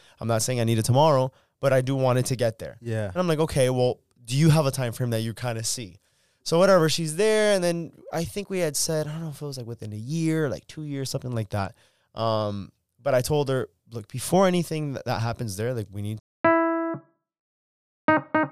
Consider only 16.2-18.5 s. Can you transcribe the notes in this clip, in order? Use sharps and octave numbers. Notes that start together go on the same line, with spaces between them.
E4
D#4
D#4